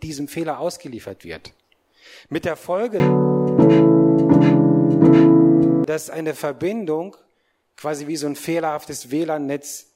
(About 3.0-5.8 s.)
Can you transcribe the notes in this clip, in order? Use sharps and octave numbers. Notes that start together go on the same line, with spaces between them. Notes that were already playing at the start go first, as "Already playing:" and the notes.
Already playing: D3 F#3 B3
C#3 E3 A3 C#4 E4
C#3 E3 G#3 D4
C#3 E3 B3 E4 A4